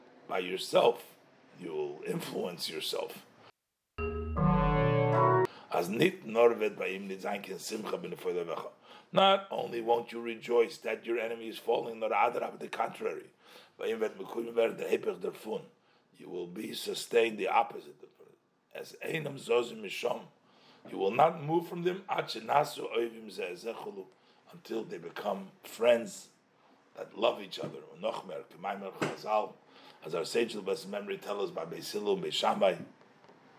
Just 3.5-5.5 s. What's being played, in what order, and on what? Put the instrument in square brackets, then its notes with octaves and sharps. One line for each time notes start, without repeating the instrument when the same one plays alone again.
[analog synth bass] D#2 [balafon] G#4
[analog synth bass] F#1 [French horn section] D3 C#5 [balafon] D#3 F#3
[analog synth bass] B2
[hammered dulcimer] E4 F#4 A#4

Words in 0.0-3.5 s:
by yourself. You will influence yourself.